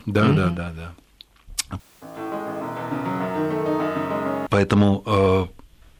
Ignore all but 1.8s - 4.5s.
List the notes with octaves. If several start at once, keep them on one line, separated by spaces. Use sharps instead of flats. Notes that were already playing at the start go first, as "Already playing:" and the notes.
A1
A2
G#3
A1
E1
E2
C#3
F#3
F#2
D#3
A3
D#4
F#2
C#3
G#3
C#4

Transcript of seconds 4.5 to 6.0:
Поэтому э,